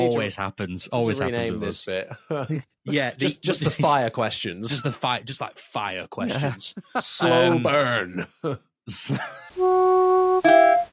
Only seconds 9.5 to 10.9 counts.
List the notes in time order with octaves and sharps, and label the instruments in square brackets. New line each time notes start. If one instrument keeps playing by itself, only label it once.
[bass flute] F#4
[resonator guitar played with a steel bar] E4 G4 [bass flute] F5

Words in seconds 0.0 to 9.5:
always happens. need to Always happens with this us. bit. Yeah, the- just just the fire questions. just the fire, just like fire questions. slow um, burn. the,